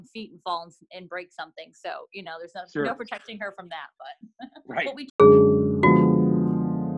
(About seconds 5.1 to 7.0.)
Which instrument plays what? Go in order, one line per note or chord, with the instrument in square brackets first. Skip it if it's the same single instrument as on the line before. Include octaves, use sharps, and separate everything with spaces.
[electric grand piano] F#2 D3 G#3 D4 [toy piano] G#4
[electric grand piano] D3 F3 G#3 B3 [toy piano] F#4